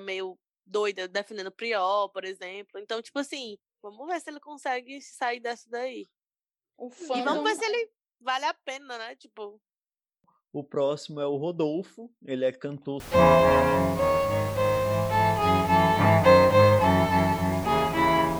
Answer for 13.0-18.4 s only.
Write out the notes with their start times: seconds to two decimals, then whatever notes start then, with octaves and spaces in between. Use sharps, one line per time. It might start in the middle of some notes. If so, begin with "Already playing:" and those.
13.12 E2 C#3 E3 C5
13.40 E2 C#3 E3
13.69 F#2 E3
13.97 E2 D#3 C#5
14.25 G#2 D#3
14.54 G#2 D#3 C5
14.82 G#2 E3
15.10 G#2 E3 A4
15.39 F#2 E3 G#4
15.67 F#2 E3 A4
15.96 G#2 E3
16.23 F#2 D#3 C5
16.52 G#2 D#3 C5
16.80 F#2 E3 A4
17.08 F#2 E3
17.37 F#2 E3
17.65 D#2 C#3 E3 G#4
17.94 D#2 C#3 E3 E4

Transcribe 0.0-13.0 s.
meio doida defendendo o Prior, por exemplo. Então, tipo assim, vamos ver se ele consegue sair dessa daí. E vamos ver se ele vale a pena, né? Tipo. O próximo é o Rodolfo, ele é cantor